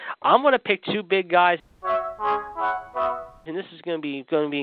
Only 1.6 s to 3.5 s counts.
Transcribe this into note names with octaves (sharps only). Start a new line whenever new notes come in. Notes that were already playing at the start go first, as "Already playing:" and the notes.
F#4 C#5 E5
G#3 C#4 G#4
E4 G#4 C#5 F#5
B3 F#4 B4 E5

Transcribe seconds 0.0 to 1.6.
I'm going to pick two big guys,